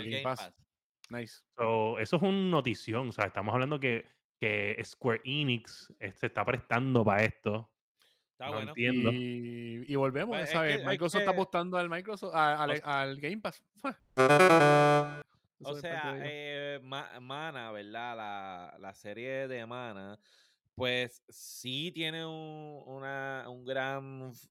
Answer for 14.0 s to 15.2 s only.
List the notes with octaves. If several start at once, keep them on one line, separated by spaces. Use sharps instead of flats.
C3
D3
F#3
E3
D3